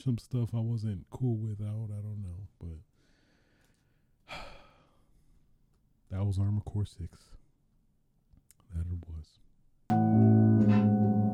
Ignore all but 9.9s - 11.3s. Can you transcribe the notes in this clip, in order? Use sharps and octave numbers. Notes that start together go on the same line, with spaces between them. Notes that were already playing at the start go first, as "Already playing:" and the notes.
Already playing: A2 E3 F#5
A1
G#2
F#3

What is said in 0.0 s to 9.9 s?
some stuff I wasn't cool with out. I don't know, but that was Armored Core Six. That it was.